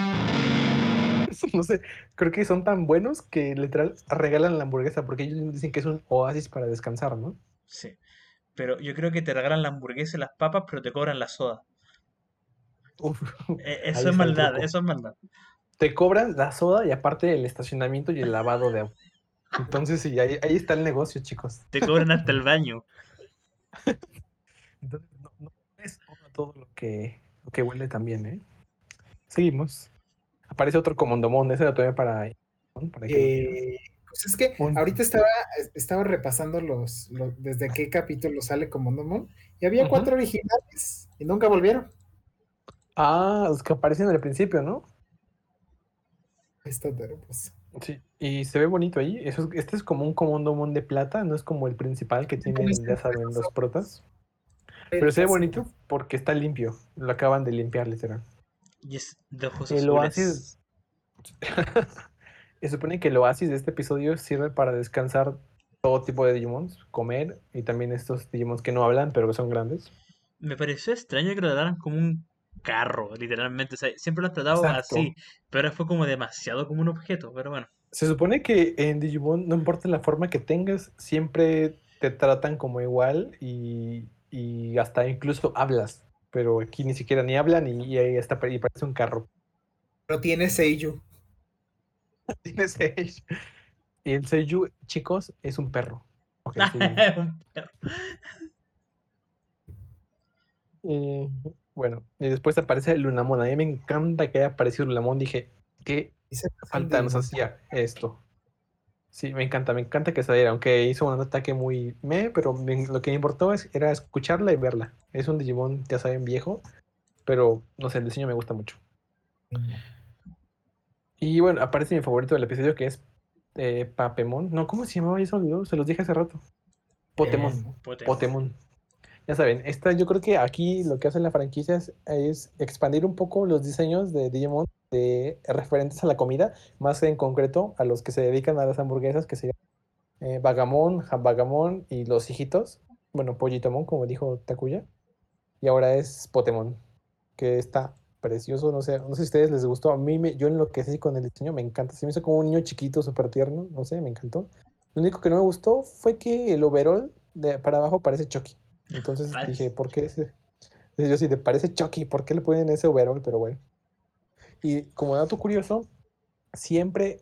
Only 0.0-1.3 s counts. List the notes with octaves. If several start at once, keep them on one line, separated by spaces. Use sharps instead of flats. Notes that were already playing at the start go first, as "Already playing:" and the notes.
Already playing: G3
E2
A3
C#3 G#3 A#3
E3
E3
E3